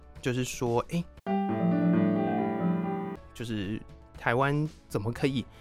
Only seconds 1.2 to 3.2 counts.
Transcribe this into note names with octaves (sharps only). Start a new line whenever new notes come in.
G3 G4
A2
F3
D4
F3
A2 G3
G4
A3
G3
F3 G3
G4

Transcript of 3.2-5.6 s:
就是台湾怎么可以？